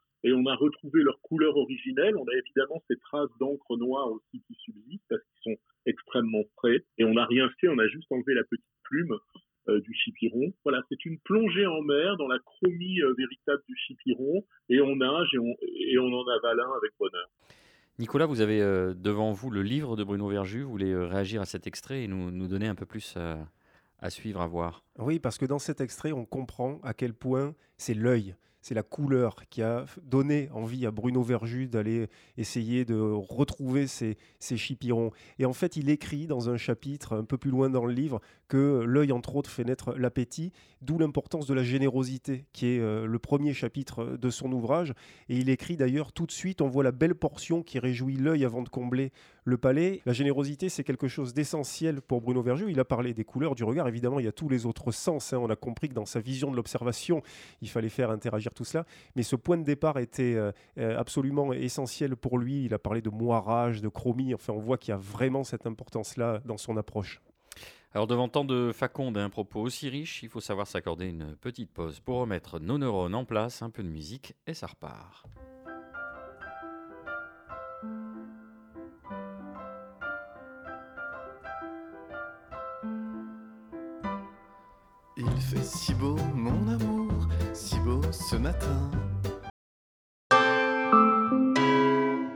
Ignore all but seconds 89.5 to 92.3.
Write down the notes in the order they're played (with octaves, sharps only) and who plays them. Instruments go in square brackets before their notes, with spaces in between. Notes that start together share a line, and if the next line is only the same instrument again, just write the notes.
[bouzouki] C4 A4 [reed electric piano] D6 G6
[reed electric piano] A3 D6 E6
C4
[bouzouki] C#3 E4